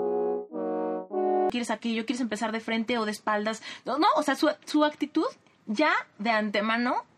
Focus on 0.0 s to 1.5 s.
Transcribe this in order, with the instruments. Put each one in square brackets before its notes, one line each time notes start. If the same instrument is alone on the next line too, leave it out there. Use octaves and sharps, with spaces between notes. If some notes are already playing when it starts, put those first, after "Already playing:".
Already playing: [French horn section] F#3 B3 F4 G#4
F#3 A#3 D#4
G#3 D4 F#4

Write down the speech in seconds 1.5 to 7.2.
quieres aquello, quieres empezar de frente o de espaldas. No, no o sea, su, su actitud ya de antemano